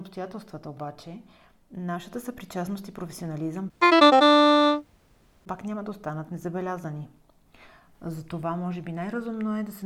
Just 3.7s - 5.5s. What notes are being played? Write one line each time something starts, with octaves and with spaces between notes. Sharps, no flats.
F4
E4
D4
C4
D4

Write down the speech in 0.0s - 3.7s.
обстоятелствата обаче, нашата съпричастност и професионализъм